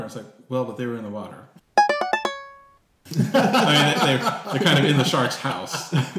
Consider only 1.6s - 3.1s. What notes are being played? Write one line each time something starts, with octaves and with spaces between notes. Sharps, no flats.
G#5
D5
F#5
A5
C#5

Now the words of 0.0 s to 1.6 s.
It's like, well, but they were in the water.